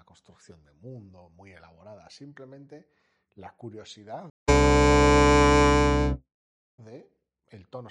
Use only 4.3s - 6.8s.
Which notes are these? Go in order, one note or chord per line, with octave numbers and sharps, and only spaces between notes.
C2 D3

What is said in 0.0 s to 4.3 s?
construcción de mundo muy elaborada, simplemente la curiosidad